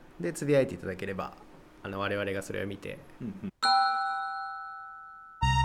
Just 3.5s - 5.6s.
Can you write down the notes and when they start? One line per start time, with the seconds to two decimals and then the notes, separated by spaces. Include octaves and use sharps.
3.63 G5 B5 E6 F#6
5.42 C2 A#5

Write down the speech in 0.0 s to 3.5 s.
でつぶやいていただければあの我々がそれを見て、うんうん。